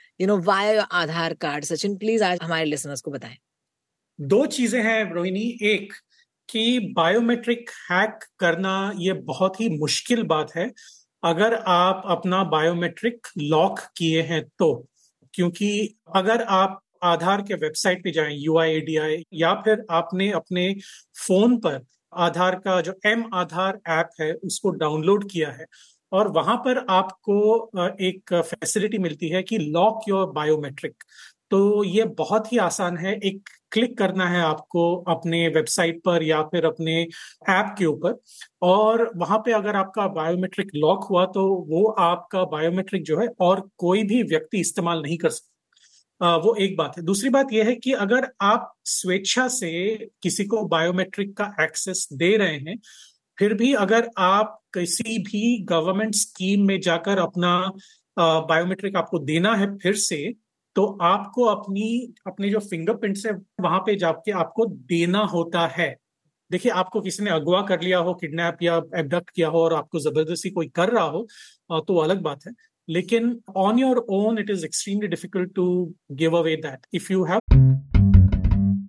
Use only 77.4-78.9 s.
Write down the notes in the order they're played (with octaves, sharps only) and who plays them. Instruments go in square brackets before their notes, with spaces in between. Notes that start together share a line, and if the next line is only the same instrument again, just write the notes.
[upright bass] C3
G2
F#2
F#2
A2
G2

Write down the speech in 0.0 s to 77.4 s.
you know via Aadhaar card Sachin please आज हमारे लिसनर्स को बताएँ। दो चीज़ें हैं, रोहिणी। एक, कि बायोमेट्रिक हैक करना ये बहुत ही मुश्किल बात है। अगर आप अपना बायोमेट्रिक लॉक किए हैं तो क्योंकि अगर आप आधार के वेबसाइट पे जाएँ यू या फिर आपने अपने फ़ोन पर आधार का जो एम आधार ऐप है, उसको डाउनलोड किया है और वहाँ पर आपको एक फैसिलिटी मिलती है कि लॉक योर बायोमेट्रिक तो ये बहुत ही आसान है, एक क्लिक करना है आपको अपने वेबसाइट पर या फिर अपने ऐप के ऊपर और वहाँ पे अगर आपका बायोमेट्रिक लॉक हुआ तो वो आपका बायोमेट्रिक जो है और कोई भी व्यक्ति इस्तेमाल नहीं कर सकता। वो एक बात है। दूसरी बात यह है कि अगर आप स्वेच्छा से किसी को बायोमेट्रिक का एक्सेस दे रहे हैं, फिर भी अगर आप किसी भी गवर्नमेंट स्कीम में जाकर अपना बायोमेट्रिक आपको देना है फिर से तो आपको अपनी, अपने जो फिंगरप्रिंट्स है, वहाँ पे जाके आपको देना होता है। देखिए, आपको किसी ने अगवा कर लिया हो किडनैप या एबडक्ट किया हो और आपको ज़बरदस्ती कोई कर रहा हो तो अलग बात है। लेकिन on your own it is extremely difficult to give away that if you have